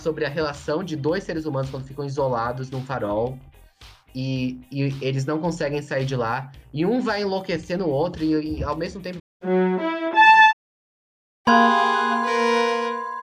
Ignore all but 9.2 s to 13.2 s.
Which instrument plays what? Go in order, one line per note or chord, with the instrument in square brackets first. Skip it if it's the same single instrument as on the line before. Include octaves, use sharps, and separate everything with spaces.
[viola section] F#3
E4
A5
[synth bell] A#3 F5 F#6 [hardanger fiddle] G4 G#4 [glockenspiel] B5 C6 G#6
[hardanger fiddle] A#4 B4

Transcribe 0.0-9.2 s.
sobre a relação de dois seres humanos quando ficam isolados num farol. E, e eles não conseguem sair de lá. E um vai enlouquecendo o outro e, e, ao mesmo tempo